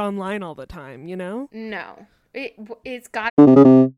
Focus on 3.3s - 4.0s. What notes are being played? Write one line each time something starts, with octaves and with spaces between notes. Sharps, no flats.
D3
C3
C#3
C3